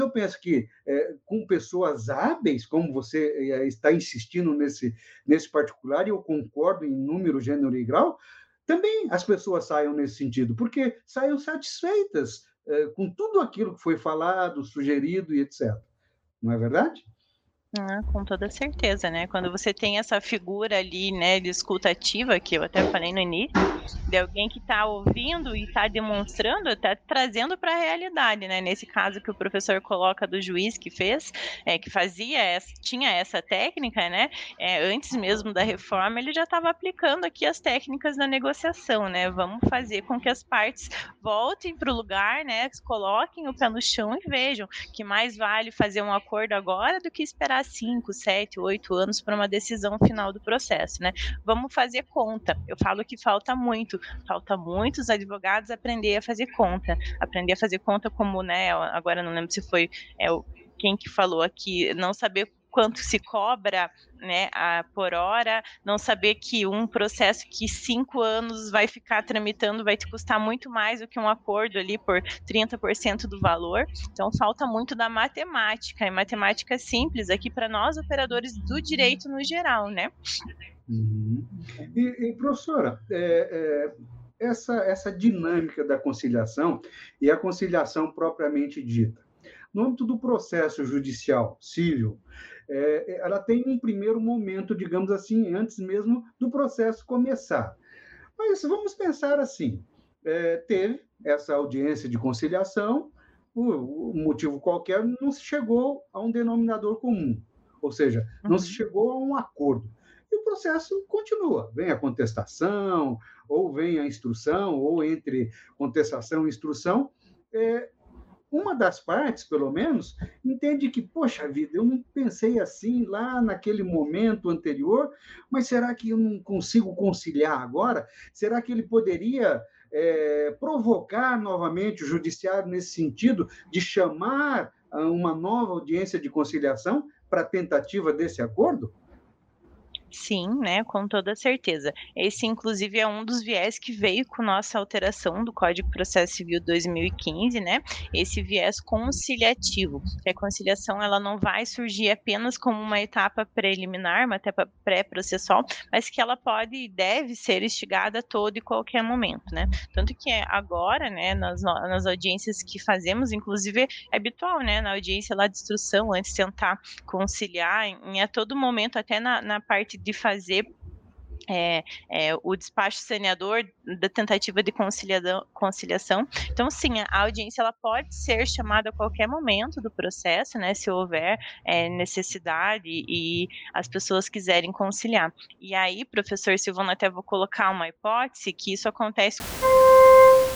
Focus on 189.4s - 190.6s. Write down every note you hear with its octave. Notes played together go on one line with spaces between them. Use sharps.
C5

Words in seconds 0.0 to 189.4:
eu penso que é, com pessoas hábeis, como você é, está insistindo nesse, nesse particular, e eu concordo em número, gênero e grau, também as pessoas saiam nesse sentido, porque saiam satisfeitas é, com tudo aquilo que foi falado, sugerido e etc. Não é verdade? Ah, com toda certeza, né? Quando você tem essa figura ali, né, de escutativa, que eu até falei no início, de alguém que está ouvindo e está demonstrando, está trazendo para a realidade, né? Nesse caso que o professor coloca do juiz que fez, é, que fazia essa, tinha essa técnica, né? É, antes mesmo da reforma, ele já estava aplicando aqui as técnicas da negociação, né? Vamos fazer com que as partes voltem para o lugar, né? Coloquem o pé no chão e vejam que mais vale fazer um acordo agora do que esperar cinco, sete, oito anos para uma decisão final do processo, né? Vamos fazer conta. Eu falo que falta muito, falta muitos advogados aprender a fazer conta, aprender a fazer conta como, né? Agora não lembro se foi é, quem que falou aqui, não saber quanto se cobra né, a, por hora, não saber que um processo que cinco anos vai ficar tramitando vai te custar muito mais do que um acordo ali por 30% do valor. Então, falta muito da matemática, e matemática simples aqui para nós, operadores do direito no geral, né? Uhum. E, e, professora, é, é, essa, essa dinâmica da conciliação e a conciliação propriamente dita, no âmbito do processo judicial civil, é, ela tem um primeiro momento, digamos assim, antes mesmo do processo começar. Mas vamos pensar assim: é, teve essa audiência de conciliação, o motivo qualquer, não se chegou a um denominador comum, ou seja, não se uhum. chegou a um acordo. E o processo continua. Vem a contestação, ou vem a instrução, ou entre contestação e instrução. É, uma das partes, pelo menos, entende que, poxa vida, eu não pensei assim lá naquele momento anterior, mas será que eu não consigo conciliar agora? Será que ele poderia é, provocar novamente o judiciário nesse sentido de chamar uma nova audiência de conciliação para tentativa desse acordo? Sim, né, com toda certeza. Esse, inclusive, é um dos viés que veio com nossa alteração do Código de Processo Civil 2015, né? Esse viés conciliativo. A conciliação ela não vai surgir apenas como uma etapa preliminar, uma etapa pré-processual, mas que ela pode e deve ser instigada a todo e qualquer momento, né? Tanto que agora, né, nas, nas audiências que fazemos, inclusive é habitual, né, na audiência lá de instrução, antes tentar conciliar, em a todo momento, até na, na parte de fazer é, é, o despacho saneador da tentativa de conciliação. Então, sim, a audiência ela pode ser chamada a qualquer momento do processo, né, se houver é, necessidade e as pessoas quiserem conciliar. E aí, professor Silvano, até vou colocar uma hipótese que isso acontece